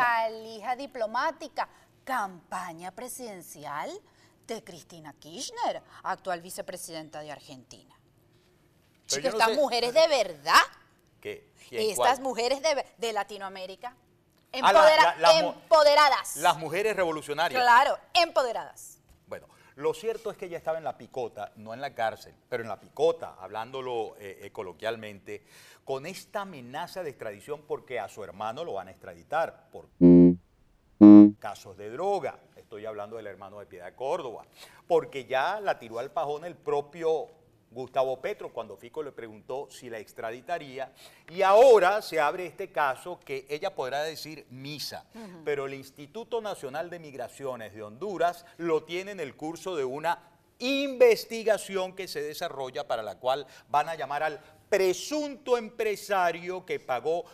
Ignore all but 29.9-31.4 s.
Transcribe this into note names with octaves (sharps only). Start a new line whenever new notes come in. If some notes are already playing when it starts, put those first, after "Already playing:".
F2
G#2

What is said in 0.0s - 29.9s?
valija diplomática, campaña presidencial de Cristina Kirchner, actual vicepresidenta de Argentina. Chicos, estas mujeres de verdad. ¿Qué? Estas mujeres de, de Latinoamérica empoderadas. Las mujeres revolucionarias. Claro, empoderadas. Bueno, lo cierto es que ella estaba en la picota, no en la cárcel, pero en la picota, hablándolo eh, eh, coloquialmente, con esta amenaza de extradición porque a su hermano lo van a extraditar por